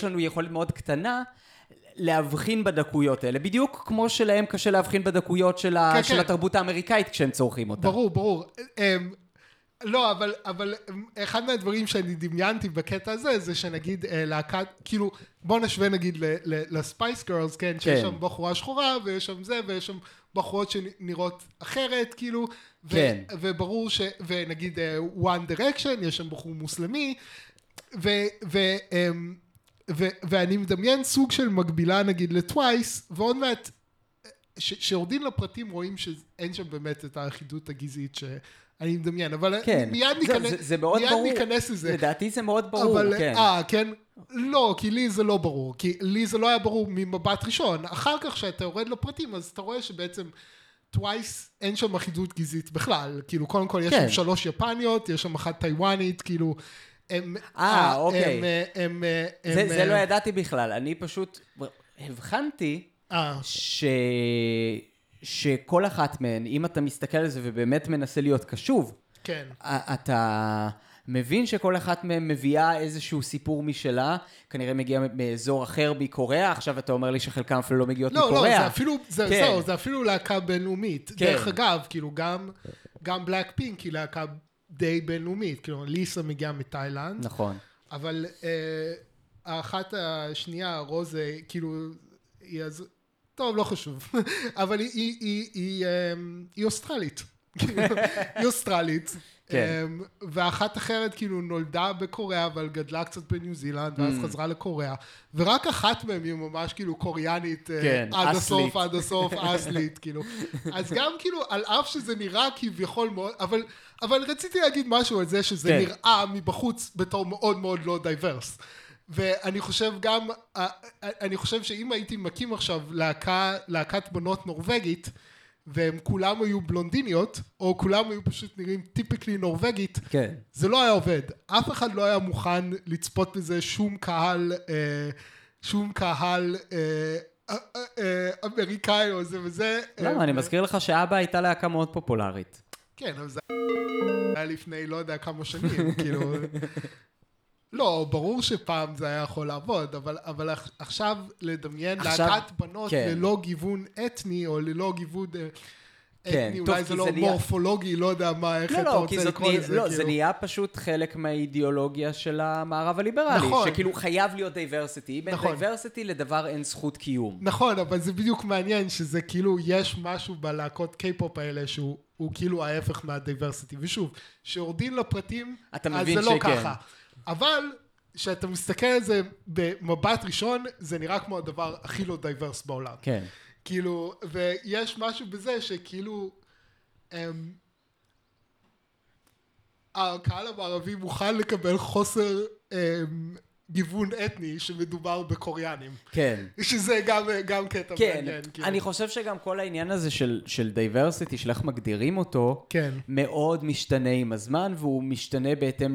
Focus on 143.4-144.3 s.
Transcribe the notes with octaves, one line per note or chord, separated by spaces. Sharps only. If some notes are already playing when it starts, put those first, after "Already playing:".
C4 A#4
A4
C4
A#4
G3
D5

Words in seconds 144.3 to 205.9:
היה לפני לא יודע כמה שנים, כאילו... לא, ברור שפעם זה היה יכול לעבוד, אבל, אבל עכ- עכשיו לדמיין עכשיו- להקת בנות כן. ללא גיוון אתני, או ללא גיוון כן, אתני, אולי זה לא זה נהיה- מורפולוגי, לא יודע מה, איך לא, אתה לא, רוצה לקרוא לזה, לא, כאילו. זה נהיה פשוט חלק מהאידיאולוגיה של המערב הליברלי. נכון. שכאילו חייב להיות diversity. בין נכון. diversity לדבר אין זכות קיום. נכון, אבל זה בדיוק מעניין, שזה כאילו, יש משהו בלהקות קיי-פופ האלה שהוא הוא כאילו ההפך מה diversity. ושוב, כשיורדים לפרטים, אז זה לא שכן. ככה. אבל, כשאתה מסתכל על זה במבט ראשון, זה נראה כמו הדבר הכי לא diverse בעולם. כן. כאילו, ויש משהו בזה שכאילו, אמ, הקהל המערבי מוכן לקבל חוסר אמ, גיוון אתני שמדובר בקוריאנים. כן. שזה גם, גם קטע כן, מעניין. כאילו. אני חושב שגם כל העניין הזה של, של diversity, של איך מגדירים אותו, כן. מאוד משתנה עם הזמן, והוא משתנה בהתאם